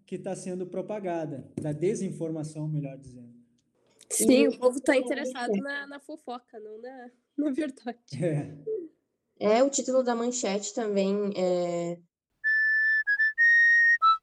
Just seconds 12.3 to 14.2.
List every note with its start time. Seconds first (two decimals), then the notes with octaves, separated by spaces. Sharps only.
12.44 A6
13.07 G#6
13.18 A6
13.38 A#6
14.02 E6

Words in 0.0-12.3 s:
Que está sendo propagada, da desinformação, melhor dizendo. Sim, o povo está interessado na, na, fofoca, não na, na verdade. É. é, o título da manchete também é,